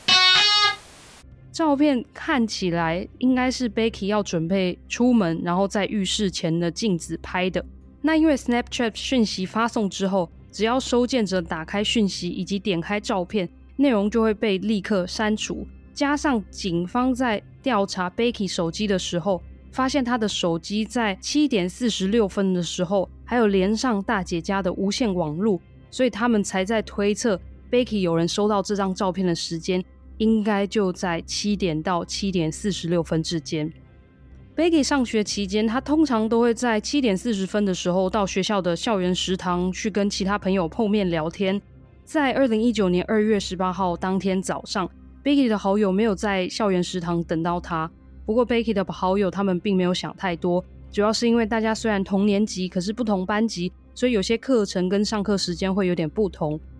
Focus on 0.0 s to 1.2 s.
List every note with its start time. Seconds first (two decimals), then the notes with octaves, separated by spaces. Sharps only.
0.09 F#4
0.35 G#4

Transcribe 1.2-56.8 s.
照片看起来应该是 Becky 要准备出门，然后在浴室前的镜子拍的。那因为 Snapchat 讯息发送之后，只要收件者打开讯息以及点开照片，内容就会被立刻删除。加上警方在调查 Becky 手机的时候，发现他的手机在七点四十六分的时候还有连上大姐家的无线网路，所以他们才在推测 Becky 有人收到这张照片的时间。应该就在七点到七点四十六分之间。Becky 上学期间，他通常都会在七点四十分的时候到学校的校园食堂去跟其他朋友碰面聊天。在二零一九年二月十八号当天早上，Becky 的好友没有在校园食堂等到他。不过，Becky 的好友他们并没有想太多，主要是因为大家虽然同年级，可是不同班级，所以有些课程跟上课时间会有点不同。